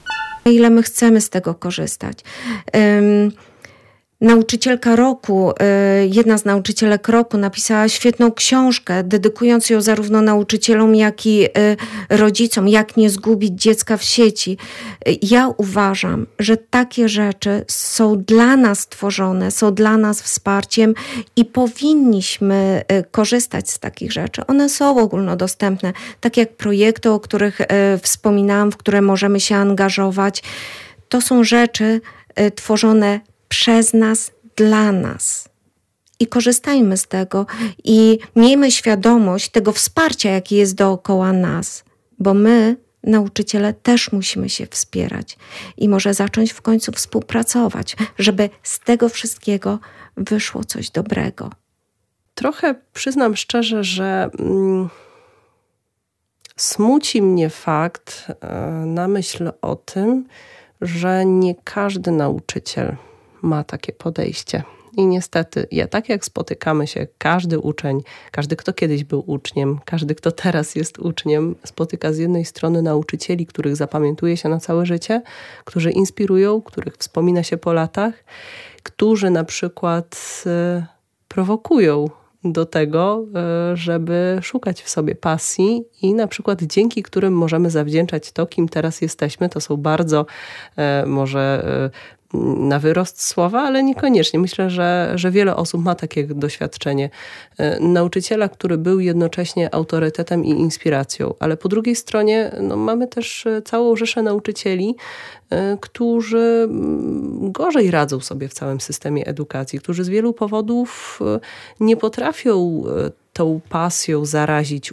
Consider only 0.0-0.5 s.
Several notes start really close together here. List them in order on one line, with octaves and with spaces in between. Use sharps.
F#6 A5 F6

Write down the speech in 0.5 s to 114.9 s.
ile my chcemy z tego korzystać. Nauczycielka roku, y, jedna z nauczycielek roku napisała świetną książkę, dedykując ją zarówno nauczycielom, jak i y, rodzicom, jak nie zgubić dziecka w sieci. Ja uważam, że takie rzeczy są dla nas tworzone, są dla nas wsparciem i powinniśmy y, korzystać z takich rzeczy. One są ogólnodostępne, tak jak projekty, o których wspominałam, w które możemy się angażować. To są rzeczy tworzone przez nas, dla nas. I korzystajmy z tego i miejmy świadomość tego wsparcia, jakie jest dookoła nas, bo my, nauczyciele, też musimy się wspierać i może zacząć w końcu współpracować, żeby z tego wszystkiego wyszło coś dobrego. Trochę przyznam szczerze, że mm, smuci mnie fakt e, na myśl o tym, że nie każdy nauczyciel ma takie podejście. I niestety, ja tak jak spotykamy się, każdy uczeń, każdy, kto kiedyś był uczniem, każdy, kto teraz jest uczniem, spotyka z jednej strony nauczycieli, których zapamiętuje się na całe życie, którzy inspirują, których wspomina się po latach, którzy na przykład e, prowokują do tego, e, żeby szukać w sobie pasji i na przykład dzięki którym możemy zawdzięczać to, kim teraz jesteśmy. To są bardzo e, może na wyrost słowa, ale niekoniecznie. Myślę, że, że wiele osób ma takie doświadczenie. E, nauczyciela, który był jednocześnie autorytetem i inspiracją, ale po drugiej stronie no, mamy też e, całą rzeszę nauczycieli, e, którzy mm, gorzej radzą sobie w całym systemie edukacji, którzy z wielu powodów nie potrafią tą pasją zarazić